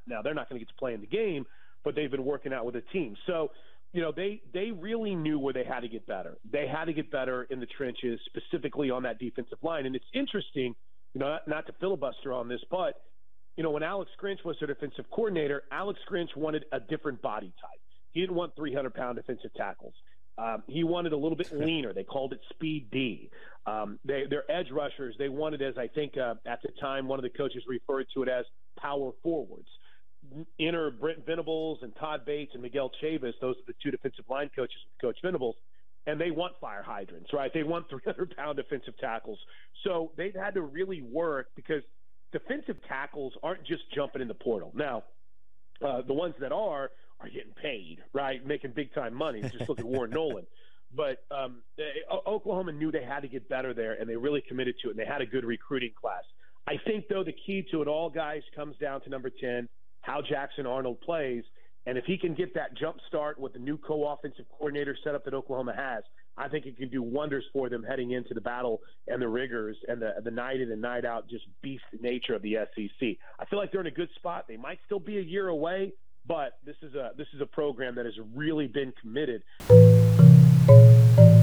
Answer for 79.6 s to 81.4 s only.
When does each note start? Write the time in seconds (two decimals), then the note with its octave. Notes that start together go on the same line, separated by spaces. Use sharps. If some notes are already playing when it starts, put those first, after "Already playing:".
79.70 A2 E3 B4
80.19 C3 E3
80.68 A#2 C#5
81.18 A2 E3 D5